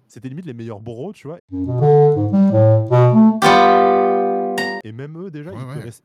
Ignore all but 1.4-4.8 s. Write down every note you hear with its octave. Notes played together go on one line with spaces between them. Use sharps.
F#2
B2
D3
G#2
G3
A2
B2
A3
G3 B3 F4 G4
A#5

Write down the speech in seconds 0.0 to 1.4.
c'était limite les meilleurs bros, tu vois?